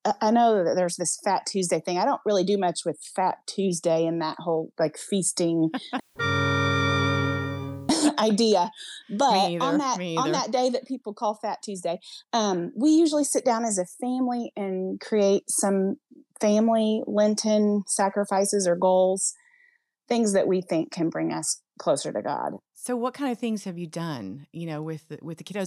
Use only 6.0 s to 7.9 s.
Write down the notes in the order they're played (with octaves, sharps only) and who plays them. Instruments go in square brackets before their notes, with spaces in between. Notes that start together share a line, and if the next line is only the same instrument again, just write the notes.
[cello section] G2 [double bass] C#3 [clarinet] A#4 [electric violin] D6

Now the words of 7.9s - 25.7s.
idea, but on that on that day that people call Fat Tuesday, um, we usually sit down as a family and create some family Lenten sacrifices or goals, things that we think can bring us closer to God. So, what kind of things have you done, you know, with the, with the kiddos?